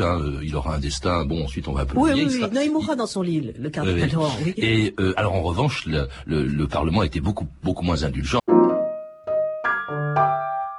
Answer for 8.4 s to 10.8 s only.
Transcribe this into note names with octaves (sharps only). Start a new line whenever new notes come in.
F3 F#3 A#3 C4 D#4 F4
D#5
D#5
D6 F6 G#6
D3
E5 G5 D6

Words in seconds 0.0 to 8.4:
hein, euh, il aura un destin. Bon, ensuite on va Oui, publier. oui, oui. sera- Non, il mourra dans son lit, le- Oui, cardinal oui. Rohan, oui. Et euh, alors en revanche, le, le- le Parlement a été beaucoup beaucoup moins indulgent